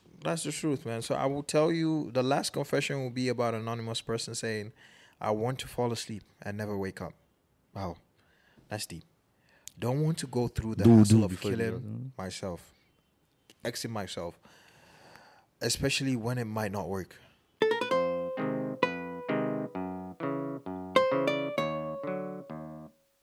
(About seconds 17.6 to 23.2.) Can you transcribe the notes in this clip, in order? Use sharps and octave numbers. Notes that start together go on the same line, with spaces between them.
A4
A#4
B4
F2 C5
C3 D#3 G#3 C4
F2 B4
C3 D#3 G#3 C4
F#2
C#3 E3
F#2
C5
C#3 E3
D5
D#2 C#5
D3 F#3
D#2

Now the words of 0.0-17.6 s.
that's the truth, man. So I will tell you the last confession will be about an anonymous person saying, "I want to fall asleep and never wake up." Wow, that's deep. Don't want to go through the Do- hassle do of before you do killing myself, exing myself, especially when it might not work.